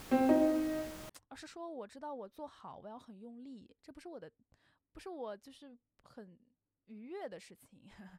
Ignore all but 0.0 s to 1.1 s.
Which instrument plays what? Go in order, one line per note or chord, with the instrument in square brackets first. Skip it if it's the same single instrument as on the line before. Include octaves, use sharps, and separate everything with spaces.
[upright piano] C4
D#4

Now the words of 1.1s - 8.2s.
而是说我知道我做好，我要很用力，这不是我的，不是我就是很愉悦的事情，